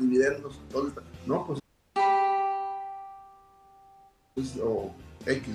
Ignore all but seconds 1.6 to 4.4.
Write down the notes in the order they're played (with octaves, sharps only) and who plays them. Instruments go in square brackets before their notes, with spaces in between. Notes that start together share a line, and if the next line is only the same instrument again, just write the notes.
[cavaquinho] G4 B5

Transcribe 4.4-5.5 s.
es o X,